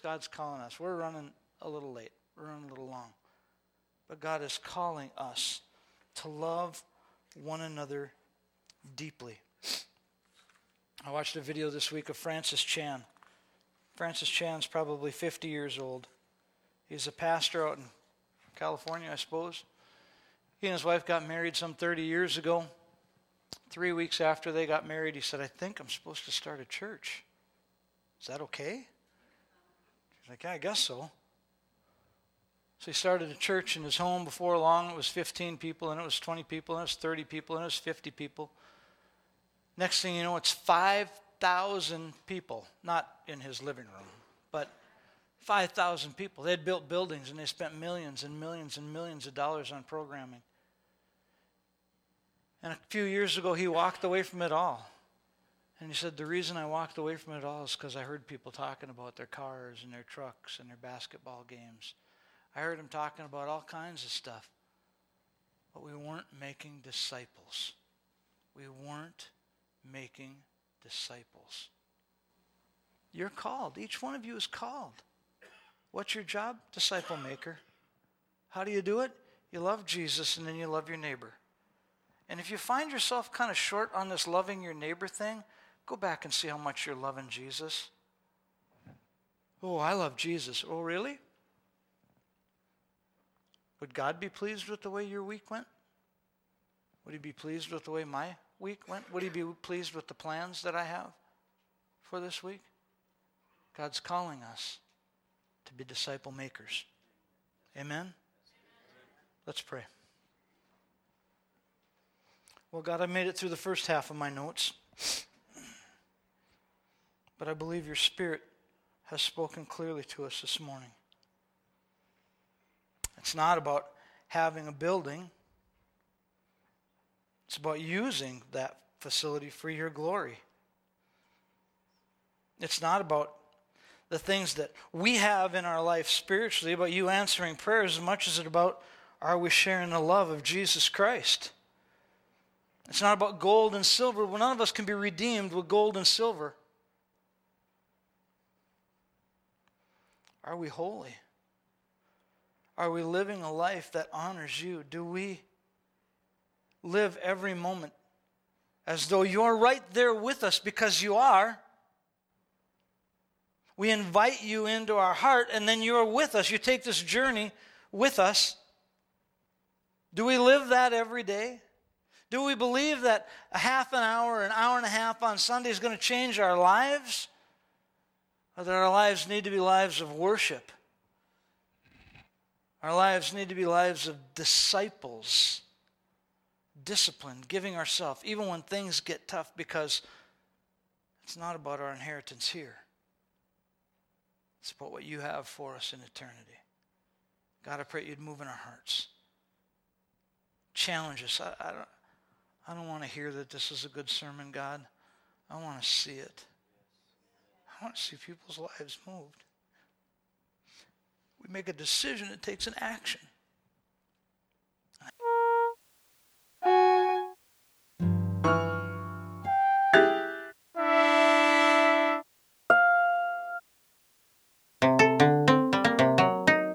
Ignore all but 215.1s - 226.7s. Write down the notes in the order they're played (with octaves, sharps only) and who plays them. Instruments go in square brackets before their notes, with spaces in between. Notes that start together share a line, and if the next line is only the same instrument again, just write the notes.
[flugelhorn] A#4
[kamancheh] F#4 G#5
[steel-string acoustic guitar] G2 F3
[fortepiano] E3 [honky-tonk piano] C#6 F6
[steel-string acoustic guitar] F5 [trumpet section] G5
[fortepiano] E4 G4 G#4 [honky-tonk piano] F#6 A6 F7
[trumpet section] D4 E4 E5
[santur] F5
[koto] C3
A4
D3
C4
G3
A#3
C3
F#3
D#4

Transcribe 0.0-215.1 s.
God's calling us. We're running a little late, we're running a little long. But God is calling us to love one another deeply. I watched a video this week of Francis Chan. Francis Chan's probably 50 years old. He's a pastor out in California, I suppose. He and his wife got married some 30 years ago. Three weeks after they got married, he said, I think I'm supposed to start a church. Is that okay? He's like, yeah, I guess so. So he started a church in his home. Before long, it was 15 people, and it was 20 people, and it was 30 people, and it was 50 people. Next thing you know, it's 5 5,000 people, not in his living room, but 5,000 people. They had built buildings and they spent millions and millions and millions of dollars on programming. And a few years ago, he walked away from it all. And he said, The reason I walked away from it all is because I heard people talking about their cars and their trucks and their basketball games. I heard them talking about all kinds of stuff. But we weren't making disciples. We weren't making disciples. You're called. Each one of you is called. What's your job? Disciple maker. How do you do it? You love Jesus and then you love your neighbor. And if you find yourself kind of short on this loving your neighbor thing, go back and see how much you're loving Jesus. Oh, I love Jesus. Oh, really? Would God be pleased with the way your week went? Would he be pleased with the way my week went? Would he be pleased with the plans that I have for this week? God's calling us to be disciple makers. Amen? Let's pray. Well, God, I made it through the first half of my notes. But I believe your Spirit has spoken clearly to us this morning. It's not about having a building, it's about using that facility for your glory. It's not about the things that we have in our life spiritually, about you answering prayers as much as it about are we sharing the love of Jesus Christ? It's not about gold and silver. Well, none of us can be redeemed with gold and silver. Are we holy? Are we living a life that honors you? Do we live every moment as though you're right there with us because you are? We invite you into our heart and then you're with us. You take this journey with us. Do we live that every day? Do we believe that a half an hour, an hour and a half on Sunday is going to change our lives? Or that our lives need to be lives of worship? Our lives need to be lives of disciples, discipline, giving ourselves, even when things get tough, because it's not about our inheritance here. It's about what you have for us in eternity. God, I pray you'd move in our hearts. Challenge us. I, I don't, I don't want to hear that this is a good sermon, God. I want to see it. I want to see people's lives moved. We make a decision, it takes an action. And